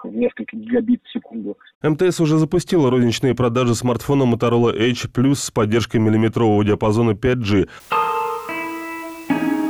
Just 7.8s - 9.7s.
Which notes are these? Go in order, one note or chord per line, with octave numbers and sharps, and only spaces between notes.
A4 A#4 A5 C6 D#6
E4
C#4 D#4 E4 G#4